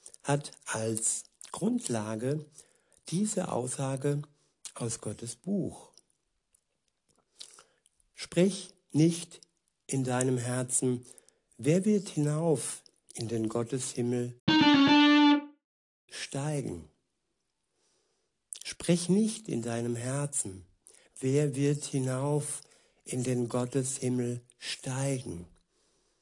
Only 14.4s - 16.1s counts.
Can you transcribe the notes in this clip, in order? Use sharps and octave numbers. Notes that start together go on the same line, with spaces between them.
D#4
D4
C#4
D4